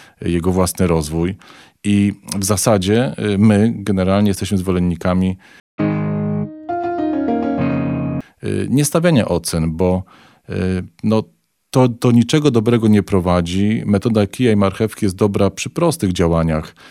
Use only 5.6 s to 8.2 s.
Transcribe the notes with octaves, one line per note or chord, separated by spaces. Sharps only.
G#2 D#3 G#3 D#4
F4
F4
D#4
C#4
A#3
C#4
F2 C#3 A#3 C#4 D#4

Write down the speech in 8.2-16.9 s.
y, nie stawiania ocen, bo y, no, to do niczego dobrego nie prowadzi. Metoda kija i marchewki jest dobra przy prostych działaniach,